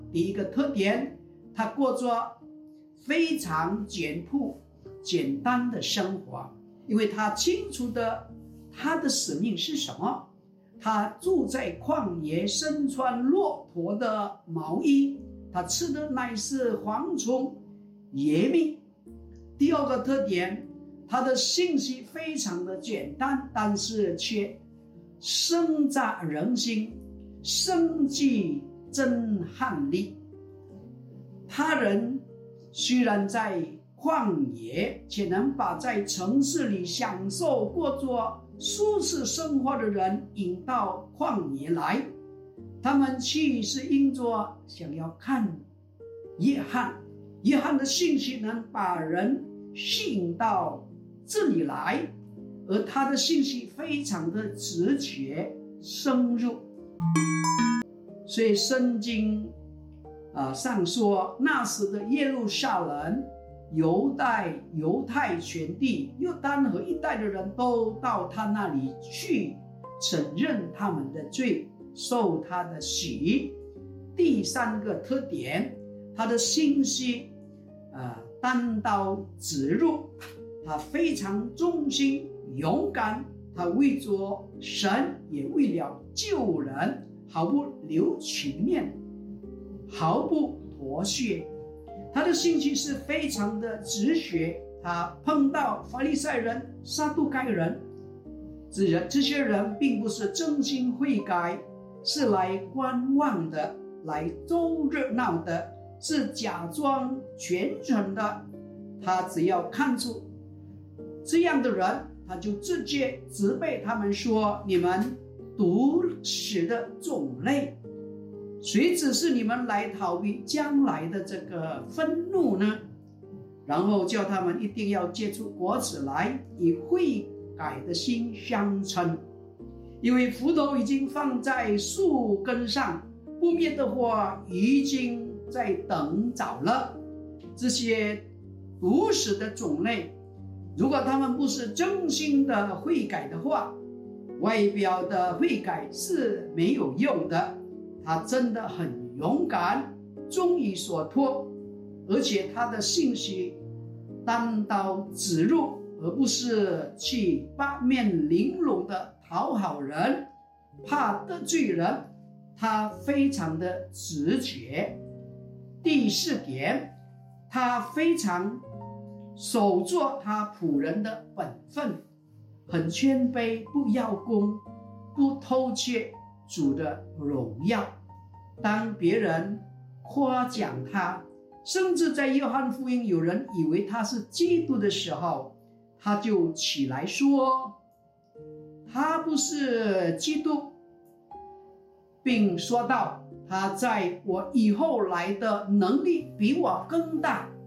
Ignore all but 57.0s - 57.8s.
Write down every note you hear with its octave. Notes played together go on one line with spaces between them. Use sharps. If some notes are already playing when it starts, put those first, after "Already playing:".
Already playing: E3
D#4 C#6
B5
A#3